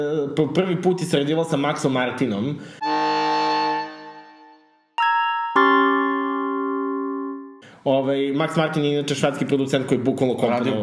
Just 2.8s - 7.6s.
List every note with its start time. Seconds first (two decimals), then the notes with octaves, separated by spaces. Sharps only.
2.83 D#3 A5
4.98 A#5 E6 G#6
5.56 C#4 G4 C6 C#6 F6 A6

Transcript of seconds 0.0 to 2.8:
po prvi put je sarađivala sa Maxom Martinom.